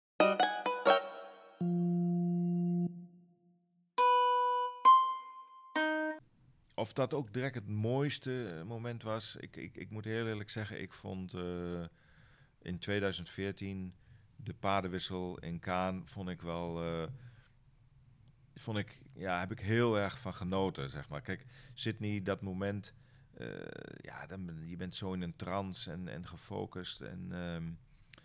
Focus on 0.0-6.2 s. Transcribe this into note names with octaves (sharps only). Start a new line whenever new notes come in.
G3 F#4 D#5
F#5 G#5
B4
A#4 C#5 E5 G5
F3
B4
C6
D#4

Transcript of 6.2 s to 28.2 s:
of dat ook direct het mooiste moment was, ik, ik, ik moet heel eerlijk zeggen, ik vond eh, in 2014 de paardenwissel in Kaan vond ik wel, eh, vond ik, ja, heb ik heel erg van genoten, zeg maar. Kijk, Sydney, dat moment, eh, ja, dan, ben- je bent zo in een trance en, en gefocust en ehm,